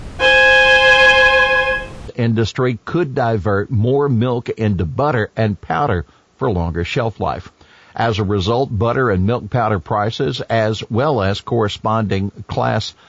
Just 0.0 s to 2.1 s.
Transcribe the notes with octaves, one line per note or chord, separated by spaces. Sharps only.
C5 G#5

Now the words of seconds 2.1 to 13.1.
industry could divert more milk into butter and powder for longer shelf life. As a result, butter and milk powder prices as well as corresponding class